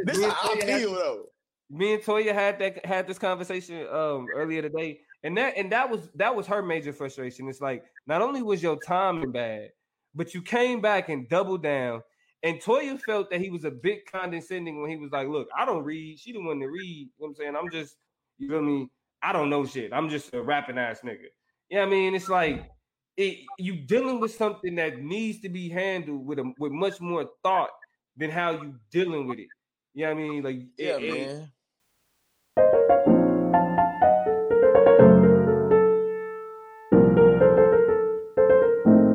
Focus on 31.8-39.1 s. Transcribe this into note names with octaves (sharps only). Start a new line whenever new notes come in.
C5 D#5
A#4 C#5
C#5 F5
A#1 A#2 F3 C4 D#4
F5 A5
F5 A5
D#5 F#5
A4
A#4
A4 C5
A#4 C#5
A#4 C#5
F#2 C#3 A3 A4 C5
A#4
A4
A4
C2 A#2 F3 A#4
A#4
A4 C5
A4 C5
A#4
A4
A4 C5
C5
A#4
A#1 A2 A3 C4 D#4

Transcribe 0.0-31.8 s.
This Me and how I Toya had- feel though. me and Toya had that had this conversation um earlier today, and that and that was that was her major frustration. It's like not only was your timing bad, but you came back and doubled down. And Toya felt that he was a bit condescending when he was like, "Look, I don't read. She the one to read. You know what I'm saying? I'm just, you feel me? I don't know shit. I'm just a rapping ass nigga. Yeah, I mean, it's like it, you dealing with something that needs to be handled with a, with much more thought than how you dealing with it. You know what I mean? Like, Yeah, it- it- man.